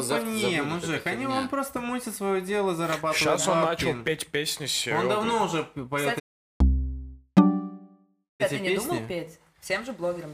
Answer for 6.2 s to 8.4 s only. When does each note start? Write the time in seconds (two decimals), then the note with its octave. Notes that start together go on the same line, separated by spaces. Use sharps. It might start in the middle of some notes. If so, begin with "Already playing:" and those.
6.60 C2
7.37 F#3 G3 D4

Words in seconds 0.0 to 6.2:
завтра не, забудет, мужик, они он просто мутит свое дело, зарабатывает Сейчас он бабки. начал петь песни с Серегой. Он давно уже поет кстати,